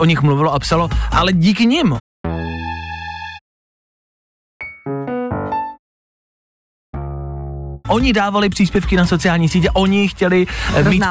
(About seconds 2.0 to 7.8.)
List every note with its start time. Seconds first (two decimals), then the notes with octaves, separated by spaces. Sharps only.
2.24 E2 G#5 A5
4.61 C#7
4.86 C#3
5.07 B3
5.31 G1
5.52 A5
6.94 C#2